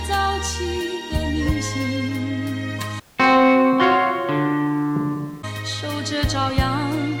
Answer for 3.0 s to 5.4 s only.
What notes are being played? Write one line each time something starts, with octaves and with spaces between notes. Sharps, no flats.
C4 F#4
F4 F#4 C#5 F5 C6
D3